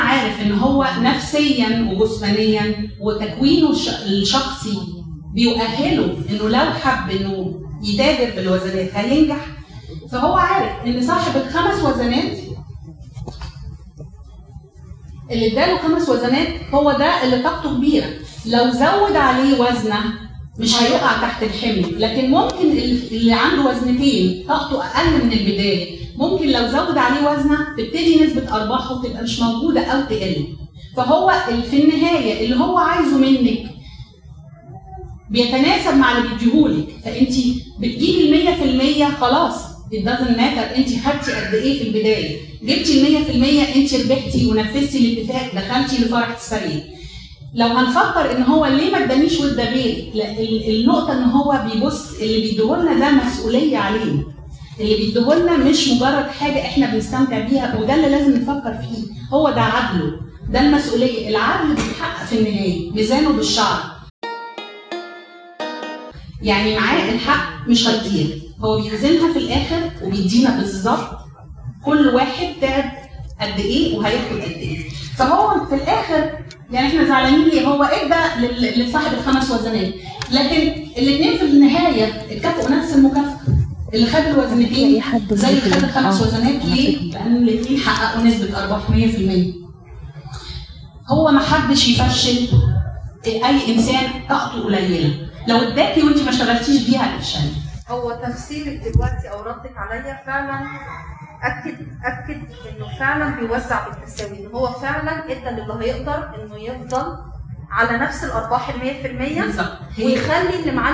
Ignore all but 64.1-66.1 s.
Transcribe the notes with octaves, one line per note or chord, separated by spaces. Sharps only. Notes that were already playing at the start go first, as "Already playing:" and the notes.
A#4
G#4
F4
F3 G#3 B3 D#4
D#4